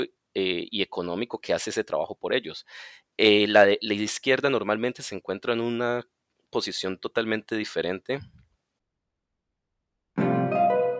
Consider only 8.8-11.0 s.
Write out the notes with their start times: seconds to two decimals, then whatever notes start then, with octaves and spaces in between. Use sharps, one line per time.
10.18 F2 A2 C3 G3 F4
10.52 D#5 F5
10.70 B4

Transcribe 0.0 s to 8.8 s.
eh, y económico que hace ese trabajo por ellos. Eh, la, izquierda normalmente se encuentra en una posición totalmente diferente